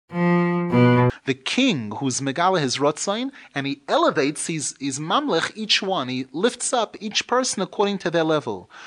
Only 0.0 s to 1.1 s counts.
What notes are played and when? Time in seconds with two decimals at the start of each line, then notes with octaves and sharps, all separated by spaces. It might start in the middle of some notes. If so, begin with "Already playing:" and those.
0.13 F3
0.71 B2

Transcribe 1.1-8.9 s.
The king who's megala his rotzoin, and he elevates his, his mamlech each one. He lifts up each person according to their level.